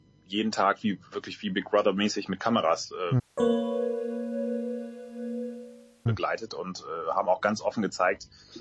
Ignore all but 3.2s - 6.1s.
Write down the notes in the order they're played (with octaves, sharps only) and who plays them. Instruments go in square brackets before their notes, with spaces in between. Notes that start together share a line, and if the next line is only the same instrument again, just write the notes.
[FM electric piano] A#3 B4 C#5